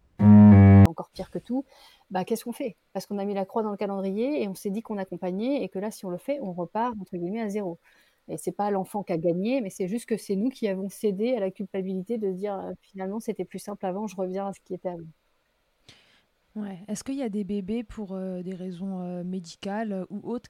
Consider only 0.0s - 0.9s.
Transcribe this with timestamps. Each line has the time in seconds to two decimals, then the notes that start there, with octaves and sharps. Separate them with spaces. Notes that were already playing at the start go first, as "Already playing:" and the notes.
0.21 G#2
0.51 G2